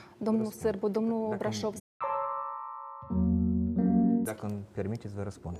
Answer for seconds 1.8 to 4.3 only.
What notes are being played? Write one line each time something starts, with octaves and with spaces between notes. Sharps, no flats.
C#5 A5 A#5 C6 D6 E6
E2 F#3 A#3
F#3 G3 A#3 C#4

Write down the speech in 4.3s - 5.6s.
dacă îmi permiteți, vă răspund.